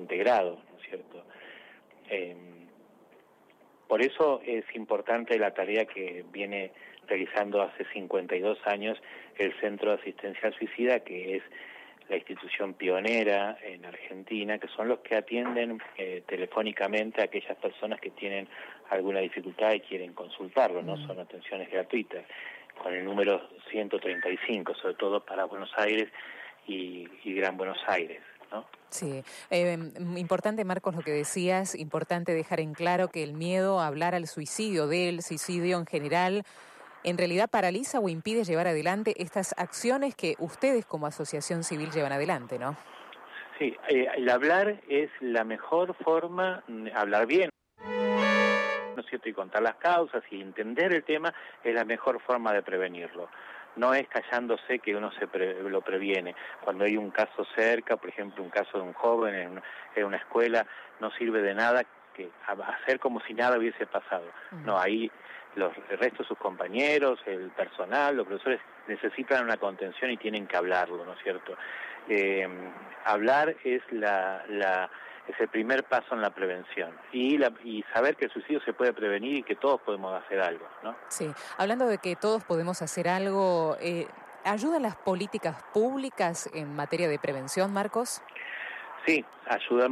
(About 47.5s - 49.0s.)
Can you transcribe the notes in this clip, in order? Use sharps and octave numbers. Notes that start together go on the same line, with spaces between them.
G#3 A4 B4
C#5 D5